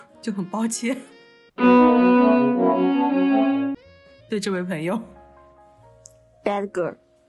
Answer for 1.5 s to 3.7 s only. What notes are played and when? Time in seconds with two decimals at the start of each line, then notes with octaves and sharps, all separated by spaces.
1.59 F#3 B3
1.78 A#3 D#4
1.96 F#3 B3
2.15 A3 C#4
2.35 C#3
2.53 F#3 A#3 C#4 E4
2.72 F#3 C#4
2.91 B3 D4
3.09 F#3 C#4
3.28 A3 C4
3.48 A#2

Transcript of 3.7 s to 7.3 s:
对这位朋友。Bad girl，